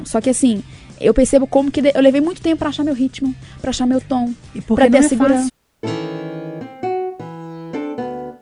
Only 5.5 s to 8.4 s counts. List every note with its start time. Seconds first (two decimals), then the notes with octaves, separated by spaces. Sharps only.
5.83 D#3 E3 A3 C#4 E4 A4
6.61 C4
6.83 F#4
7.19 E3
7.73 C4 D4 A4
7.98 D2 B3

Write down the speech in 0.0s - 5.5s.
Só que assim, eu percebo como que eu levei muito tempo pra achar meu ritmo, pra achar meu tom. Pra ter não é segurança.